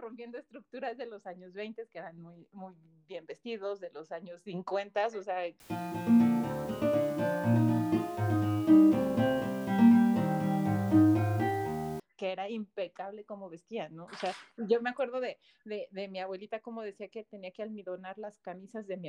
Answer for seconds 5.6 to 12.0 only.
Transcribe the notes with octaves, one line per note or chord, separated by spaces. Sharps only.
F3 F4
F3
A#3
D3
D2 C4
G#3
D4
D3
F3 D4
A#2
D#4
F3
G#3 F4
G#2
D#4
G#3
G3 D#4
D2 C4
C3 C4
G3 C4
G3
A#3
G3
D#3 C4
G3
G#2
G#2 D#4
G#2 F4
G#2 G4
D#2